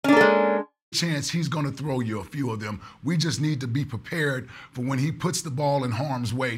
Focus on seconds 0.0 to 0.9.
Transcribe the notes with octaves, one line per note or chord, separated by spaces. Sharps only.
G#3 A#3 C#4 D4 A4